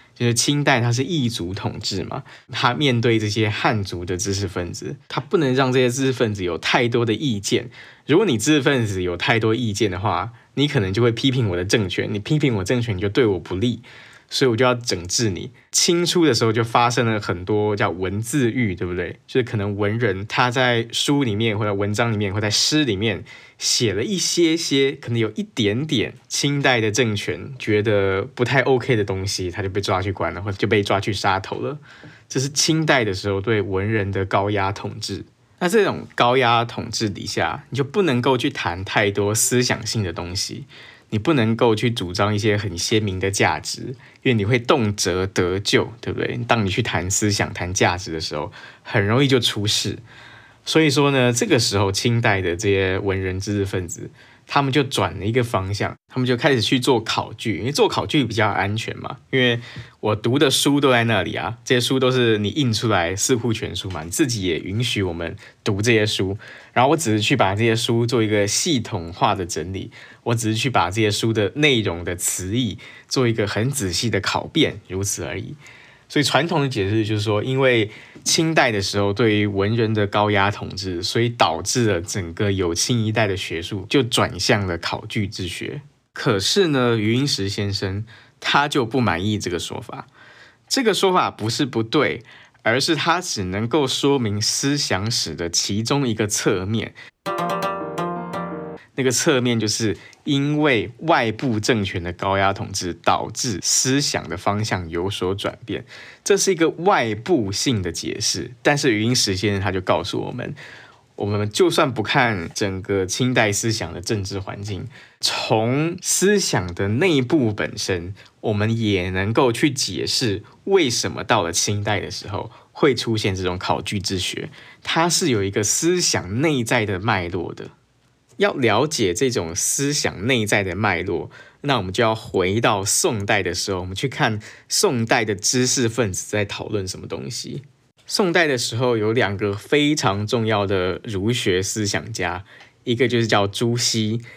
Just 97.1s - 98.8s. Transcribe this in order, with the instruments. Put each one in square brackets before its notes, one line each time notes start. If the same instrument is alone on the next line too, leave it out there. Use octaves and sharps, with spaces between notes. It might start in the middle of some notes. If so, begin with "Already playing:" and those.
[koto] G3 [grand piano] F4
[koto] F3
[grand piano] A#3
[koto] G3
[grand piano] F2 [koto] G3
[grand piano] D#3
[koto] F3 [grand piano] F4
[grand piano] A#3
[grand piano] F2 [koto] G3
[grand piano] D#3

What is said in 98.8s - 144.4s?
那个侧面就是因为外部政权的高压统治，导致思想的方向有所转变，这是一个外部性的解释。但是余英时先生他就告诉我们，我们就算不看整个清代思想的政治环境，从思想的内部本身，我们也能够去解释为什么到了清代的时候会出现这种考据之学，它是有一个思想内在的脉络的。要了解这种思想内在的脉络，那我们就要回到宋代的时候，我们去看宋代的知识分子在讨论什么东西。宋代的时候有两个非常重要的儒学思想家，一个就是叫朱熹，